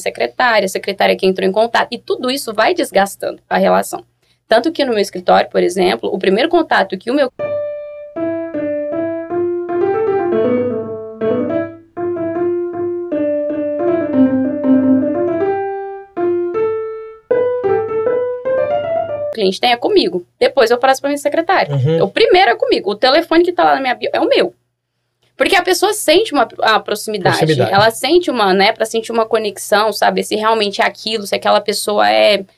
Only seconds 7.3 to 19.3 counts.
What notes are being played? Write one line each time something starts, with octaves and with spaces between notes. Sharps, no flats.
D5
E4
D4
E4
F4
F4
G4
A4
G4
F4
A3
B3
B3
A3
A3
A3
B3
D4
E4
F4
E4
F4
F4
D4
D4
F4
E4
D4
C4
C4
D4
C4
D4
C4
D4
D4
F4
E4
G4
F4
A4
B4
G4
A4
A4
B4
C5
D5
F5
E5
F5
D5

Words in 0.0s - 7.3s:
secretária, a secretária que entrou em contato, e tudo isso vai desgastando a relação. Tanto que no meu escritório, por exemplo, o primeiro contato que o meu